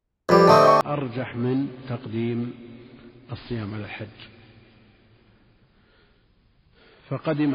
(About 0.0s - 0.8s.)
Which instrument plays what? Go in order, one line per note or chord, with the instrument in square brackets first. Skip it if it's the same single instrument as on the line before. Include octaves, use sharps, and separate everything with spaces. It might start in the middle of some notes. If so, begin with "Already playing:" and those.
[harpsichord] F2 G3 [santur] G4 B4
[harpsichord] D3 A3 C4 [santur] C5 D#5 A5
[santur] D#5 C#6